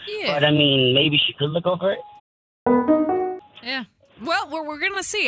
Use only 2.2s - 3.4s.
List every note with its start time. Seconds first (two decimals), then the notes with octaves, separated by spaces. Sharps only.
2.66 B3
2.88 D#4
3.09 F#4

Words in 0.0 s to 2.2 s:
Yeah. But I mean, maybe she could look over it.